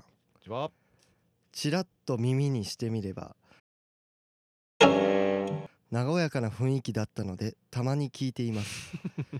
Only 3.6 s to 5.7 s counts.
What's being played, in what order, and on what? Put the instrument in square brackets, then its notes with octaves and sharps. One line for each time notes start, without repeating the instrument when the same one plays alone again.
[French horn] G2 [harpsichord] C#4 E4 A#4